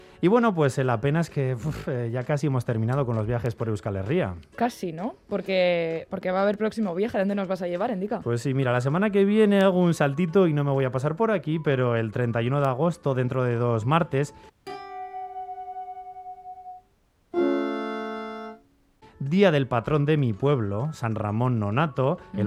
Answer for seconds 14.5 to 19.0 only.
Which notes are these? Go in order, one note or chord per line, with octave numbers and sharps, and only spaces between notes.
G4 F#5
A3 C#4 F4 F5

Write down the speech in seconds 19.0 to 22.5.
día del patrón de mi pueblo, San Ramón Nonato, el.